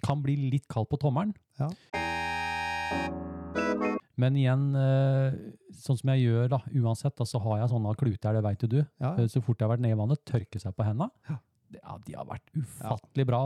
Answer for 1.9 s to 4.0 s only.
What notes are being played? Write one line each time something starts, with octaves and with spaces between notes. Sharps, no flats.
E2 G5 G#5 A#5 C7
E2 F#3 C#4
G#3 B3 D#4 E4 B4 D5 E7
F#4 A4 C#6 C7 D#7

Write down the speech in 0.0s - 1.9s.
kan bli litt kald på tommelen. Ja.